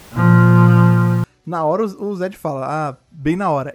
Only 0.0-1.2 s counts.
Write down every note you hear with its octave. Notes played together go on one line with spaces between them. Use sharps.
A#2 F3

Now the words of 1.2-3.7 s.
Na hora o, Zed fala, ah, bem na hora.